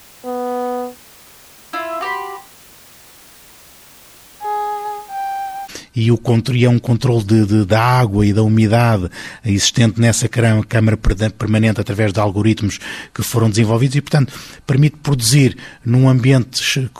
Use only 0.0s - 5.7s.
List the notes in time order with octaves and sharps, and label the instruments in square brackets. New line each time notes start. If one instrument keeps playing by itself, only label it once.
[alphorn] B3
[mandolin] E4 F4 E5
F#4 G4 B5 C6
[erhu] G#4
G5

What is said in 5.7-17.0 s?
e, o, e é um controle de, de, da água e da umidade existente nessa câmara permanente através de algoritmos que foram desenvolvidos, e, portanto, permite produzir num ambiente